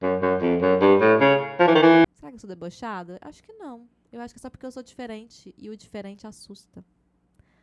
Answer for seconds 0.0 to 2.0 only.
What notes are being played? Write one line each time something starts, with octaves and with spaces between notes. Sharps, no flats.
F#2
F#2
F2
F#2
G2
A2
C#3
F3
E3
D#3
E3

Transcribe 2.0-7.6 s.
Será que eu sou debochada? Acho que não. Eu acho que é só porque eu sou diferente e o diferente assusta.